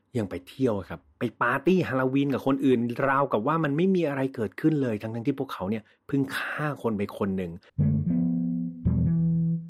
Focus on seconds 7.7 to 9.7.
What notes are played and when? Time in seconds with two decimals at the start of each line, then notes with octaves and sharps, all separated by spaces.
7.78 F#2 D3 G#3 A3
8.06 F3 B3
8.85 E2 B2 F3 G3
9.05 E3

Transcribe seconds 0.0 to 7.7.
ยังไปเที่ยวครับ ไปปาร์ตี้ฮาโลวีนกับคนอื่น ราวกับว่ามันไม่มีอะไรเกิดขึ้นเลย ทั้งๆที่พวกเขาเนี่ยเพิ่งฆ่าคนไปคนหนึ่ง